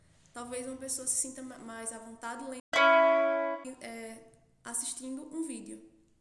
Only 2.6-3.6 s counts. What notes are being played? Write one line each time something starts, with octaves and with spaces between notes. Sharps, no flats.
C#4 E4